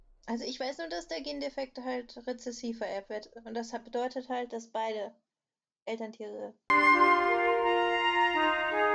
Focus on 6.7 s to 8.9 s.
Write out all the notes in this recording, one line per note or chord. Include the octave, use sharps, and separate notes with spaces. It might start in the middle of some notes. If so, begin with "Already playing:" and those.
Already playing: D4 G4 C6
F4
A#4
F4 A#5
F4
D#4
G#4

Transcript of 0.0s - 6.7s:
Also ich weiß nur, dass der Gendefekt halt rezessiv vererbt wird. Und das bedeutet halt, dass beide Elterntiere